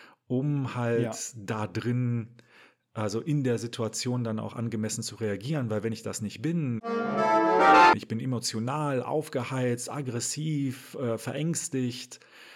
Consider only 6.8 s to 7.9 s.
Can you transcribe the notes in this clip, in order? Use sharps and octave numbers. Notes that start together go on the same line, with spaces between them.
G#2 A#3
D2 C#3
E4 A4
F#3 A3
C4 D#4 G4 A#4
F4 A4 F5 A5 D#6 F6